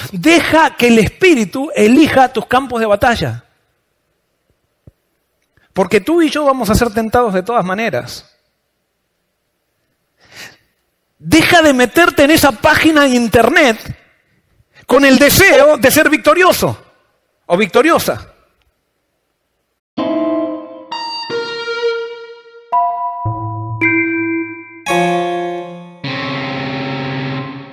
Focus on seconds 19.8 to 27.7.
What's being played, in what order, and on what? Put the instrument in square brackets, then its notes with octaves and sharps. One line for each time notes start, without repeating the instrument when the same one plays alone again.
[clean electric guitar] D#4 E4 C5
[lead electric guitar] A#5
A#4
[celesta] F5 B5
[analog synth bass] A2
[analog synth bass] E4 [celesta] G6 C7 D7
[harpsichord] F3 C#5 G#5
[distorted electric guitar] C#3 C4